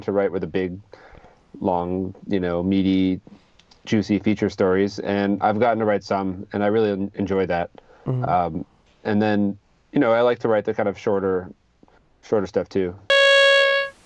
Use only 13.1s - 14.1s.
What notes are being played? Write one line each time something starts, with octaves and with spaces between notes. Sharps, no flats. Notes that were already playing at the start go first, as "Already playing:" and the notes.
Already playing: C#5